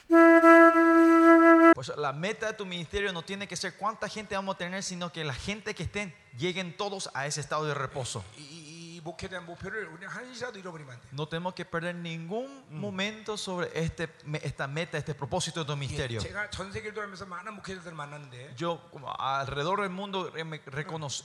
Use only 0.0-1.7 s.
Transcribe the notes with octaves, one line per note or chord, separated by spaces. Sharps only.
E4
E4
E4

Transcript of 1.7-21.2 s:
Por eso, la meta de tu ministerio no tiene que ser cuánta gente vamos a tener, sino que la gente que estén lleguen todos a ese estado de reposo. 이, 이, 이 목회에 대한 목표를 우리는 한시라도 잃어버리면 안 돼요. No tenemos que perder ningún momento sobre este, me- esta meta, este propósito de tu 예, ministerio. 제가 전 세계를 돌아면서 많은 목회자들을 만났는데 Yo como alrededor del mundo eh, me reconoc-